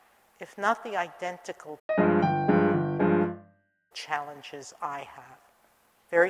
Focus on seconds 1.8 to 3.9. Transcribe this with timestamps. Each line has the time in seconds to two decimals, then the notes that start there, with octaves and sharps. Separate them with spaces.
1.89 D#5
1.98 G2 F3 G#3
2.22 G1 G5
2.48 G2 F3 G#3
2.74 G1
2.99 G2 F3 G#3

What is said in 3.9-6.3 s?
challenges I have, very